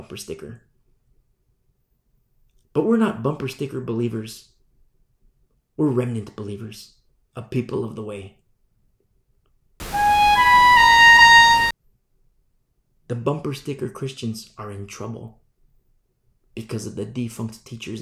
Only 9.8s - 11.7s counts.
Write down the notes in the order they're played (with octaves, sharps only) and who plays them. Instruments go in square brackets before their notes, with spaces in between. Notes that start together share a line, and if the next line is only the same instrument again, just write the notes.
[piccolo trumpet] G#5
B5
A#5
A#5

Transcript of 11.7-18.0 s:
The bumper sticker Christians are in trouble because of the defunct teachers